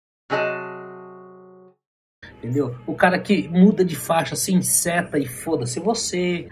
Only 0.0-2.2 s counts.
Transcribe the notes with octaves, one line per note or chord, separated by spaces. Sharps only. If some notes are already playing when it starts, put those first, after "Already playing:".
C3 F#3 G#4 D#5 A5